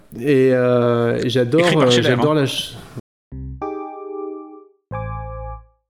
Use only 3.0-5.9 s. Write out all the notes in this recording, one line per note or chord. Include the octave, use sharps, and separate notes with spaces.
C2 C3
D#4 G4 G#4 D6
A1 C5 G#5 D6